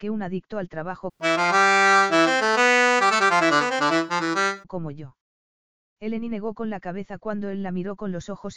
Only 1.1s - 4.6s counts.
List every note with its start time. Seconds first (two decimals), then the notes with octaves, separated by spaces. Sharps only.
1.22 E3 E4
1.37 F3 F4
1.52 G3 G4
2.11 E3 E4
2.26 C4
2.41 A3
2.57 B3
3.01 G3 G4
3.11 A3 A4
3.20 G3 G4
3.31 F3 F4
3.41 E3 E4
3.51 D3 D4
3.60 B3
3.70 C4
3.81 D3 D4
3.90 E3 E4
4.11 F3
4.20 E3
4.35 G3